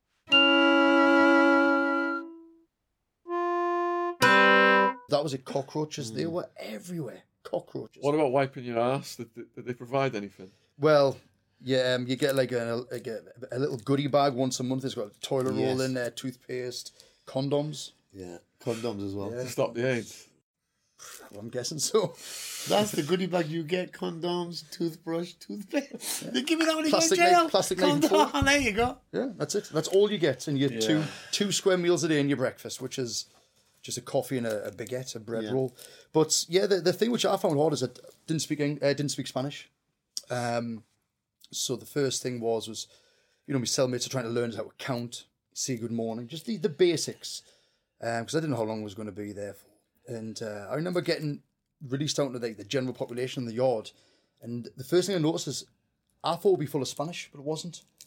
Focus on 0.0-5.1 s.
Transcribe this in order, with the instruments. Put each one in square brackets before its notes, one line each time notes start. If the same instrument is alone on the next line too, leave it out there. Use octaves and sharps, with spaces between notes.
[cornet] C#4 [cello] E4 [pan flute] F6 [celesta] F7
[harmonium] F4
[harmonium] G3 [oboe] C4 [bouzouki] B4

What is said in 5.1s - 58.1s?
That was it. Cockroaches. They were everywhere. Cockroaches. What about wiping your ass? Did, did, did they provide anything? Well, yeah, um, you get like a, like a a little goodie bag once a month. It's got a toilet roll in there, toothpaste, condoms. Yeah, condoms as well. To stop the AIDS? I'm guessing so. That's the goodie bag you get: condoms, toothbrush, toothpaste. They give you that when you Plastic get in jail. plastic Condom. There you go. Yeah, that's it. That's all you get, and you get two Yeah. two square meals a day in your breakfast, which is just a coffee and a, a baguette, a bread Yeah. roll. But yeah, the, the thing which I found hard is that I didn't speak uh, didn't speak Spanish. Um, so the first thing was was you know my cellmates are trying to learn how to count, say good morning, just the, the basics, because I didn't know how long I was going to be there for. And uh, I remember getting released out into the, the general population in the yard, and the first thing I noticed is I thought it would be full of Spanish, but it wasn't.